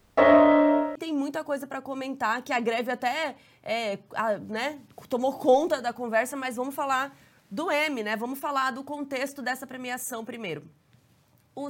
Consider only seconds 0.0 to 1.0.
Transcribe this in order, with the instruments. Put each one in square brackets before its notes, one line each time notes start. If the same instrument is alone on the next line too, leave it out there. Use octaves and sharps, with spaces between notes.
[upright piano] D4 A#4 C5 C#5 D#5 E5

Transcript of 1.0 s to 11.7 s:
tem muita coisa para comentar, que a greve até é, a, né, tomou conta da conversa, mas vamos falar do M, né? Vamos falar do contexto dessa premiação primeiro. O